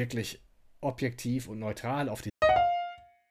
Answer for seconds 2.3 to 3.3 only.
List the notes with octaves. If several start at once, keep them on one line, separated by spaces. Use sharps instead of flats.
D#5
F#5
F5